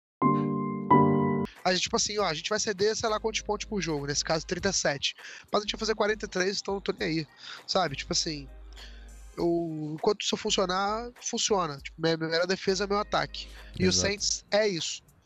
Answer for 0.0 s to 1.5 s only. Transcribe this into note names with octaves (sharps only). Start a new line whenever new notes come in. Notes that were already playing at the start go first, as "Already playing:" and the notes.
D3 G3 A#3 C6
D3 G3 A#3 B5